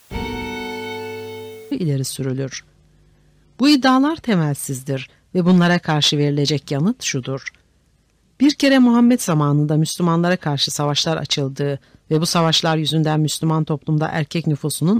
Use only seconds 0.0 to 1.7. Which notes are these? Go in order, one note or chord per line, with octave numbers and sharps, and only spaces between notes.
G#2 G3 B3 F#4 A4 A#4 F#5